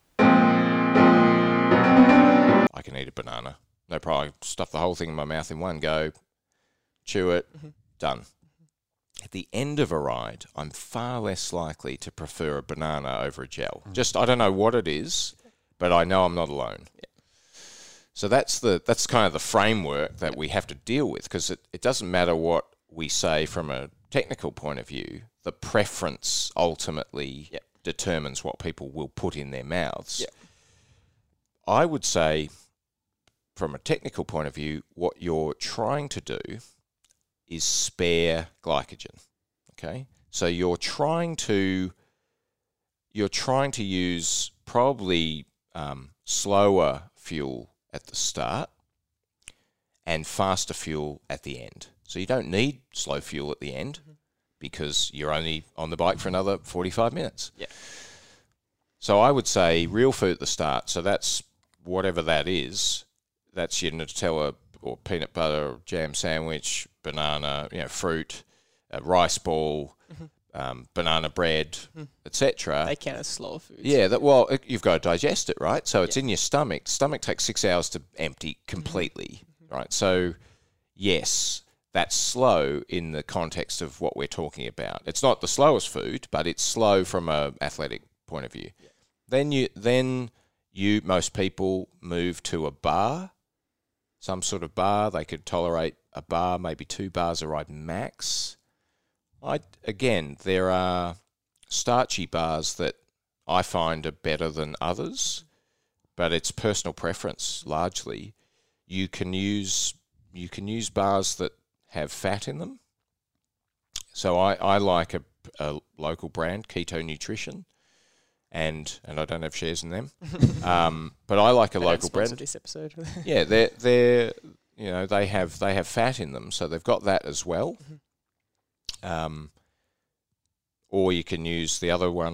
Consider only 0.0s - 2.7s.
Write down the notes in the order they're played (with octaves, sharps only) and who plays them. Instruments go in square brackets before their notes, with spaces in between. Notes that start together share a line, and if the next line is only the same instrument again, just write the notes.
[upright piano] A#2 F3 G#3 C4
A#2 F3 G#3 C4
B2 F#3 B3
C4
B3 C#4
C4 D4
A#2 G3